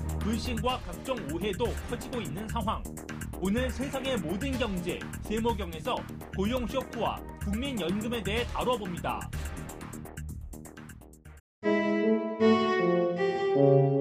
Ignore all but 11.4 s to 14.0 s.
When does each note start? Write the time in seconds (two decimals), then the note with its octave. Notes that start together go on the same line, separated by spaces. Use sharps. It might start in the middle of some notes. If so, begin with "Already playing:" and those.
11.64 G#3 E4
12.02 A3
12.41 A3 F#4
12.79 F3
13.17 G4
13.55 C#3